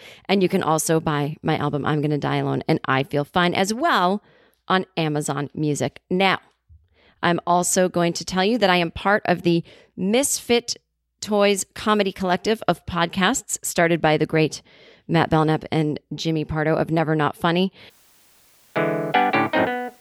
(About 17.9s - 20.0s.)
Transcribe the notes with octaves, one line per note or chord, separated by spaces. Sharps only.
D3 E3 G#3
G3 B3 D4 G4 F#5 G#5
A2 D3 C#4 G4
F#2 A2 C4 D#4
B3